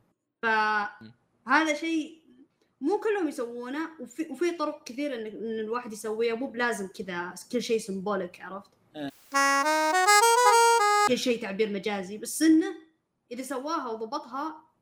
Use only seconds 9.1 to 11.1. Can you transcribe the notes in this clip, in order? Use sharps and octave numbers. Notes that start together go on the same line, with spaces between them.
C#4
D#4
F#4
G#4
A#4
B4
G#4
A#4
G#4